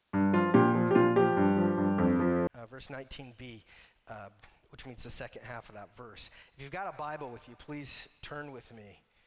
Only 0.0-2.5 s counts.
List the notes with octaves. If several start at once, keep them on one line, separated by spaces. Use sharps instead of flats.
G2
F3 F4
A#2 G4
F3
G4
A#2 F4
F3 G4
G2
F3
G2
F2
F3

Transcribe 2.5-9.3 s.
uh, verse 19b, uh, which means the second half of that verse. If you've got a Bible with you, please turn with me